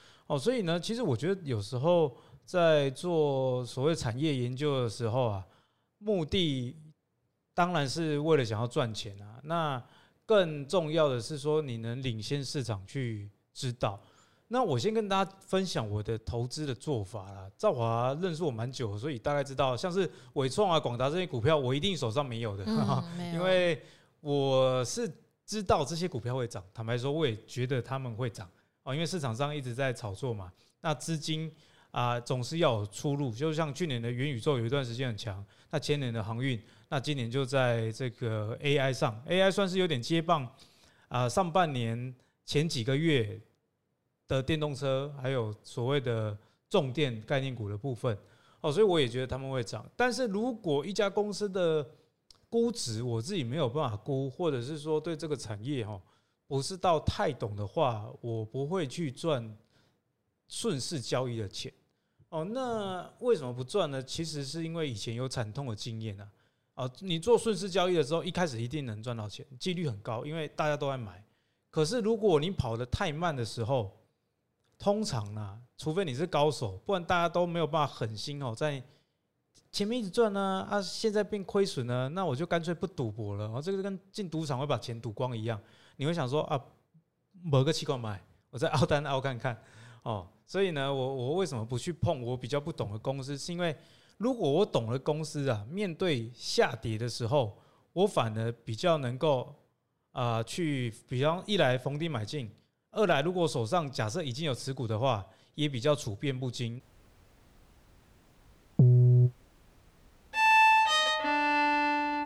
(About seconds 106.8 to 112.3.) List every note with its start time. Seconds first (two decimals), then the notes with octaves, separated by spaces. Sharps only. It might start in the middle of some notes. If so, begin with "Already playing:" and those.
108.79 B2
110.35 A5
110.87 D#5
111.21 D4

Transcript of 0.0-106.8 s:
哦，所以呢，其实我觉得有时候在做所谓产业研究的时候啊，目的当然是为了想要赚钱啊。那更重要的是说，你能领先市场去知道。那我先跟大家分享我的投资的做法啦。赵华认识我蛮久，所以大概知道，像是伟创啊、广达这些股票，我一定手上没有的，嗯、没有。因为我是知道这些股票会涨。坦白说，我也觉得他们会涨。因为市场上一直在炒作嘛，那资金啊总是要有出路。就像去年的元宇宙有一段时间很强，那前年的航运，那今年就在这个 AI 上，AI 算是有点接棒 啊。上半年前几个月的电动车，还有所谓的重电概念股的部分哦，所以我也觉得他们会涨。但是如果一家公司的估值我自己没有办法估，或者是说对这个产业哈不是到太懂的话，我不会去赚顺势交易的钱哦。那为什么不赚呢？其实是因为以前有惨痛的经验啊。啊，你做顺势交易的时候，一开始一定能赚到钱，几率很高，因为大家都在买。可是如果你跑得太慢的时候，通常呢，除非你是高手，不然大家都没有办法狠心哦，在。前面一直赚呢，啊，现在变亏损了，那我就干脆不赌博了。哦，这个跟进赌场会把钱赌光一样。你会想说啊，某个期货买，我再凹单凹看看。哦，所以呢，我我为什么不去碰我比较不懂的公司？是因为如果我懂的公司啊，面对下跌的时候，我反而比较能够啊、去比方一来逢低买进，二来如果手上假设已经有持股的话，也比较处变不惊。